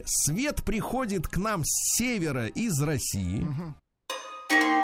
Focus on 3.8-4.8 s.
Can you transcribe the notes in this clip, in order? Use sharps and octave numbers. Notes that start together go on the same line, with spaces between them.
D#6
A#3 D#4 G4 C#6
C6